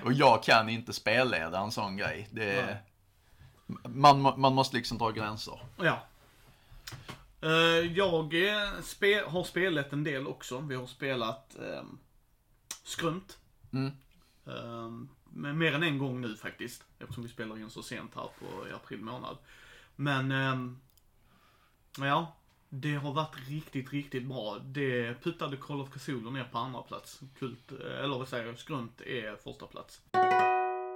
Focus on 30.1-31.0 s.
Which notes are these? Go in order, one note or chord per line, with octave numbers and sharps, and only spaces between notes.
F#4
F#5
B4
D#5